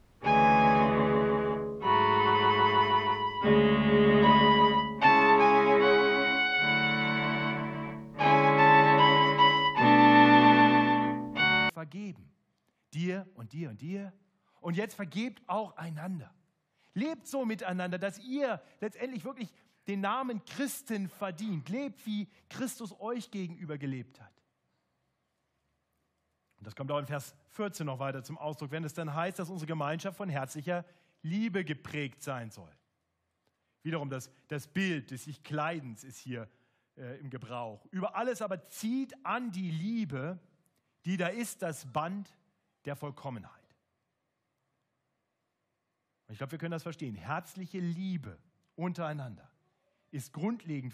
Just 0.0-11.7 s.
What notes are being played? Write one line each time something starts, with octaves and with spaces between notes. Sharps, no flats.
D2 C#3 E3 G#3 G#5
G#2 F#3 A3 B5
D2 C#3 G#3
B5
C#3 G#3 C#4 E4 A5
G#5
F#5
D3 F#3 A3 E4
D3 G#3 C#4 E4 G#5
A5
B5
B5
B2 A3 D4 A5
D2 D3 F#3 F#5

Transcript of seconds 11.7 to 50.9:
vergeben. Dir und dir und dir. Und jetzt vergebt auch einander. Lebt so miteinander, dass ihr letztendlich wirklich den Namen Christen verdient. Lebt, wie Christus euch gegenüber gelebt hat. Und das kommt auch in Vers 14 noch weiter zum Ausdruck, wenn es dann heißt, dass unsere Gemeinschaft von herzlicher Liebe geprägt sein soll. Wiederum das, das Bild des sich Kleidens ist hier äh, im Gebrauch. Über alles aber zieht an die Liebe, die da ist, das Band der Vollkommenheit. Und ich glaube, wir können das verstehen. Herzliche Liebe untereinander ist grundlegend